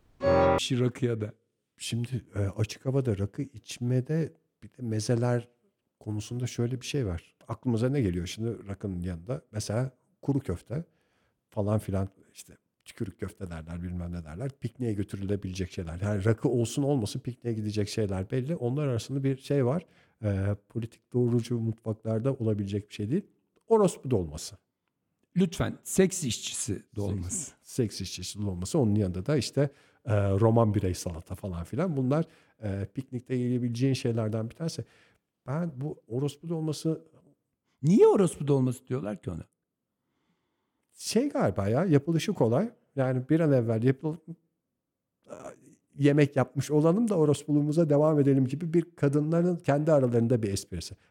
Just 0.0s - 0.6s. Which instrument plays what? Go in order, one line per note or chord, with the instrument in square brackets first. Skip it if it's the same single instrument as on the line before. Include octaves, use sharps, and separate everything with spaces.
[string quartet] F2 C3 D#3 G3 C#5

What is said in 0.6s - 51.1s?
şey rakıya da. Şimdi e, açık havada rakı içmede bir de mezeler konusunda şöyle bir şey var. Aklımıza ne geliyor şimdi rakının yanında? Mesela kuru köfte falan filan işte tükürük köfte derler bilmem ne derler. Pikniğe götürülebilecek şeyler. Yani rakı olsun olmasın pikniğe gidecek şeyler belli. Onlar arasında bir şey var. E, politik doğrucu mutfaklarda olabilecek bir şey değil. Orospu dolması. Lütfen seks işçisi de olmasın. Seks işçisi olması. Onun yanında da işte e, roman birey salata falan filan. Bunlar e, piknikte yiyebileceğin şeylerden bir tanesi. Ben bu orospu dolması Niye orospu dolması diyorlar ki ona? şey galiba ya yapılışı kolay. Yani bir an evvel yapılıp yemek yapmış olalım da orospuluğumuza devam edelim gibi bir kadınların kendi aralarında bir esprisi.